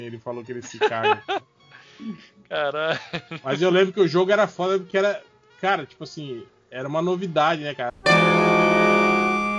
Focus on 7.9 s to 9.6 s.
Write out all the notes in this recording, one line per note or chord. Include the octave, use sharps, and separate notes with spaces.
E2 F3 G#3 D#4 F#4 D5 D6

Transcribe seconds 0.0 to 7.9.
Ele falou que ele se caga. Caralho. Mas eu lembro que o jogo era foda porque era. Cara, tipo assim, era uma novidade, né, cara?